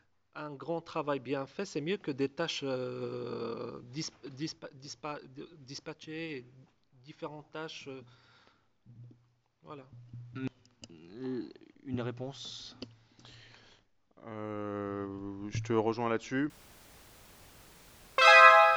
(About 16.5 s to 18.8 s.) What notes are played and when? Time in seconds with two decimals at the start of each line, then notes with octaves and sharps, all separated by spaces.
18.18 C5
18.21 E5
18.24 D#6
18.27 G#5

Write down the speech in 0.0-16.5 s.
un grand travail bien fait, c'est mieux que des tâches euh, dis, dispa, dispa, dispatchées, différentes tâches. Euh, voilà. Une réponse? Euh, je te rejoins là-dessus.